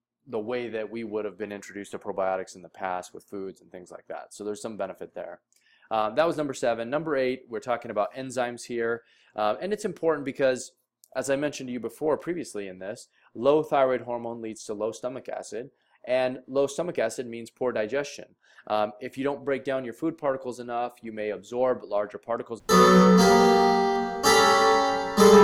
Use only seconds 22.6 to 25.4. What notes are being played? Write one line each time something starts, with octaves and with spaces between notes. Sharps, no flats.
F#3 B3 A4
A#3 G4
C#4 G4 A4 A#5 B5
G3 G#3 G#4 A4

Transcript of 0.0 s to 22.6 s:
the way that we would have been introduced to probiotics in the past with foods and things like that. So there's some benefit there. Um, that was number seven. Number eight, we're talking about enzymes here. Uh, and it's important because, as I mentioned to you before previously in this, low thyroid hormone leads to low stomach acid. And low stomach acid means poor digestion. Um, if you don't break down your food particles enough, you may absorb larger particles